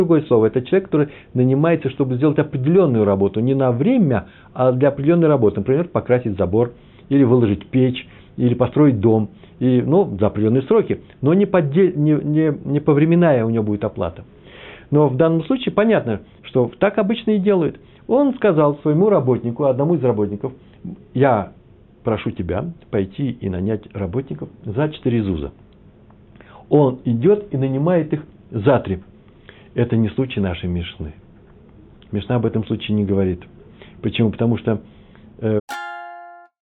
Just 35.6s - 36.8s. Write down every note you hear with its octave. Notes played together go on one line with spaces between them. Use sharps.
F4 F#4 F5 G#5